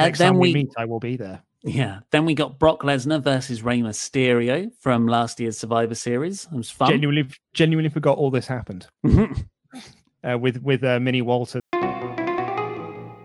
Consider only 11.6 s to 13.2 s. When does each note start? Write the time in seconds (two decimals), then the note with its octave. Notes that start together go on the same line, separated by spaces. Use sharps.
11.73 F4
11.82 C2 F#4
12.02 B2
12.18 C2 E4
12.27 F4
12.38 B2 F#4
12.48 G4
12.57 A#1 G#4
12.77 A2 E3
12.95 A#1